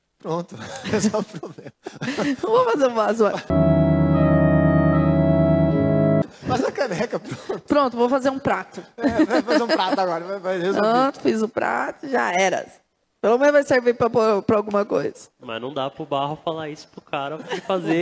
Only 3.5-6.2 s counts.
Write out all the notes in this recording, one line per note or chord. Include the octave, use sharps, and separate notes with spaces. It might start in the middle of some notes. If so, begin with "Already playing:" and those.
Already playing: E2 D#3 F#3 C#4 E4 E5
D#5
E5
G#2 D#3 G#3 C#4 E4